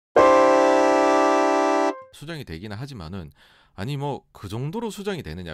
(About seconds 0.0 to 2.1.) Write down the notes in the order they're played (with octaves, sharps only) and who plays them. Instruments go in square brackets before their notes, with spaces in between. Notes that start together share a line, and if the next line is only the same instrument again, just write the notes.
[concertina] D4 E4 G4 [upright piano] C5